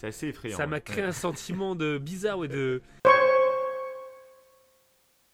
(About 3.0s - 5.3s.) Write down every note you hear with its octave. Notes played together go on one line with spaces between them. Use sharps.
C5 C#5 C#6